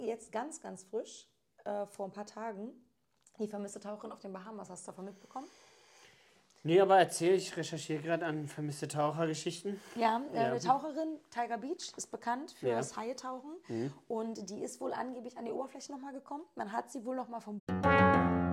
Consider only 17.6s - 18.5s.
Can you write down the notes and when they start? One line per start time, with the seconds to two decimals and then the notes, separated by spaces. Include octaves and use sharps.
17.68 F#2
17.83 F2 C#4
17.98 F#2
18.14 F2